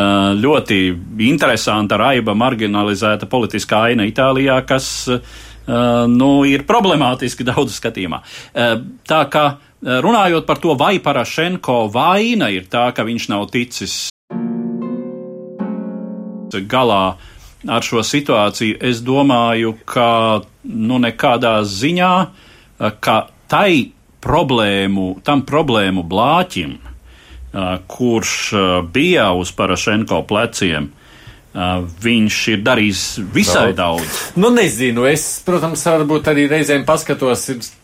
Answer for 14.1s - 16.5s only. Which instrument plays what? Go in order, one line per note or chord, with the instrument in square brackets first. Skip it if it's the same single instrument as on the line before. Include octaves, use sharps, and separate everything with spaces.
[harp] D3 F3 F#3 A3 A#3
B3 C5
F#3 G#3 A3 C4 C#4 F#4